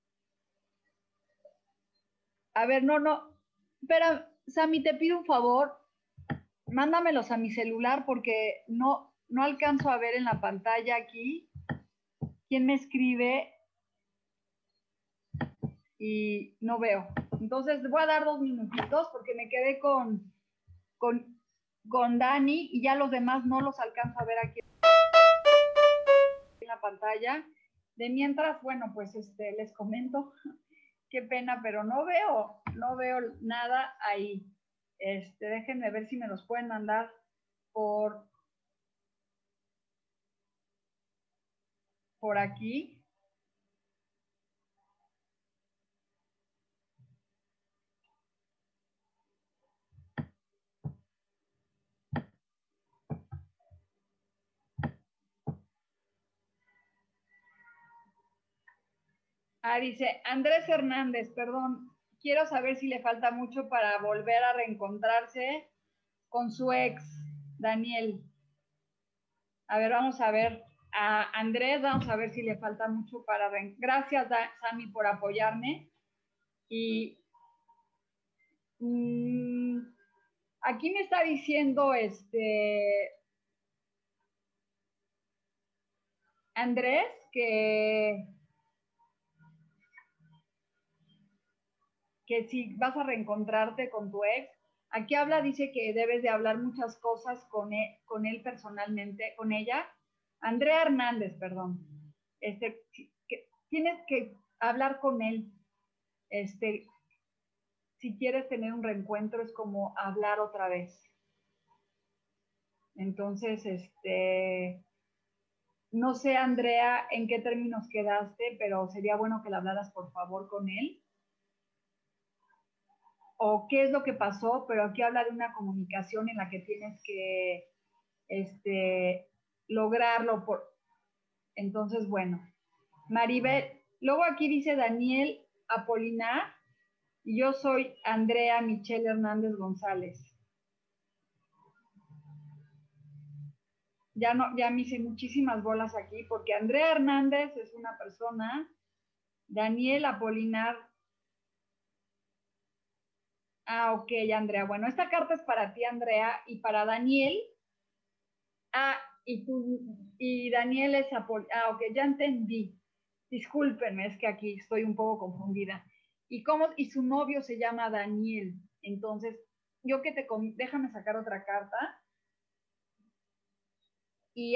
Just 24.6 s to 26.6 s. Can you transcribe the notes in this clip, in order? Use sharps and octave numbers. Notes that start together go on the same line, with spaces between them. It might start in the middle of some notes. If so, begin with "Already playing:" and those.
E5
E5
D5
D5
C#5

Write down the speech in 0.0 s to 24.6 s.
a ver, no, no, espera, Sammy, te pido un favor, mándamelos a mi celular porque no, no alcanzo a ver en la pantalla aquí quién me escribe y no veo. Entonces voy a dar dos minutitos porque me quedé con, con, con Dani y ya los demás no los alcanzo a ver aquí